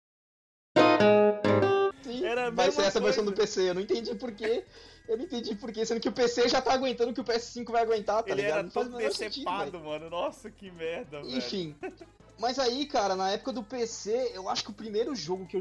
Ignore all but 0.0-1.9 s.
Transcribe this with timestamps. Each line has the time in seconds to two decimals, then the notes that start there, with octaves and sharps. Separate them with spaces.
0.76 D#4 F4 A4 B4 C#5 D#5
1.00 G#3
1.44 G#2 G3
1.62 G4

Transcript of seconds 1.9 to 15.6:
Sim. Era Vai ser essa coisa. versão do PC, eu não entendi por quê. Eu não entendi por quê, sendo que o PC já tá aguentando que o PS5 vai aguentar, tá ele ligado? Ele era todo decepado, mano. Nossa, que merda, velho. Enfim. Mas aí, cara, na época do PC, eu acho que o primeiro jogo que eu